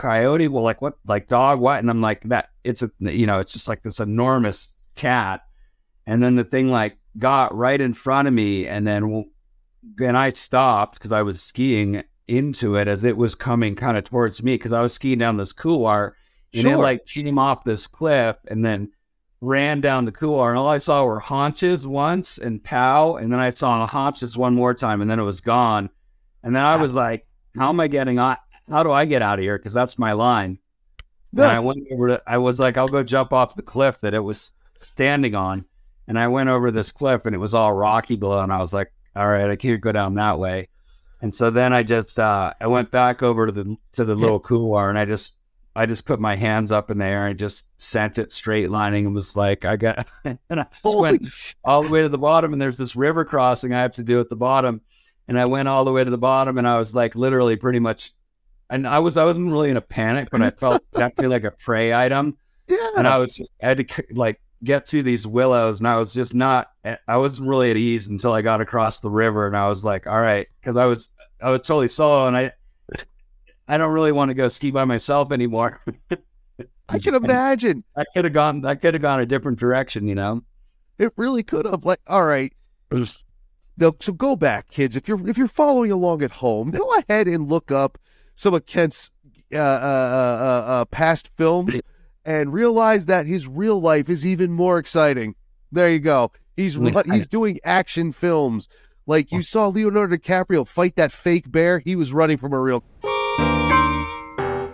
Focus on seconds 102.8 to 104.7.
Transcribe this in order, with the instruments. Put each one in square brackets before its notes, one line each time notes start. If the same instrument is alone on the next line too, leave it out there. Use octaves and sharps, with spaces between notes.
[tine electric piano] G#4 C5 C#6 [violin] A#4 D6
[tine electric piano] D#2 D4 [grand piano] E3 A#3 C5
[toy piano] D#4 C#5 C6 [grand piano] E6 C7 C#7
[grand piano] F1 E2 [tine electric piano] G4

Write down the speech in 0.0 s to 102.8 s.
coyote, well, like what, like dog, what? And I'm like, that it's a, you know, it's just like this enormous cat, and then the thing like got right in front of me, and then and I stopped because I was skiing into it as it was coming kind of towards me because I was skiing down this couloir, and it like came off this cliff and then ran down the couloir, and all I saw were haunches once and pow, and then I saw a haunches one more time, and then it was gone, and then I was like, how am I getting on? How do I get out of here? Because that's my line. And I went over to, I was like, I'll go jump off the cliff that it was standing on. And I went over this cliff and it was all rocky below. And I was like, all right, I can't go down that way. And so then I just, uh, I went back over to the, to the little couloir and I just, I just put my hands up in the air and just sent it straight lining and was like, I got, and I just Holy went all the way to the bottom. And there's this river crossing I have to do at the bottom. And I went all the way to the bottom and I was like, literally pretty much and I was I wasn't really in a panic, but I felt definitely like a prey item. Yeah. And I was just I had to like get through these willows, and I was just not eh, I wasn't really at ease until I got across the river, and I was like, all right, because I was I was totally solo, and I I don't really want to go ski by myself anymore. I can imagine. I could have gone. I could have gone a different direction. You know, it really could have. Like, all right. So go back, kids. If you're if you're following along at home, go ahead and look up some of Kent's uh, uh, uh, uh, past films and realize that his real life is even more exciting. There you go. He's he's doing action films. Like you saw Leonardo DiCaprio fight that fake bear, he was running from a real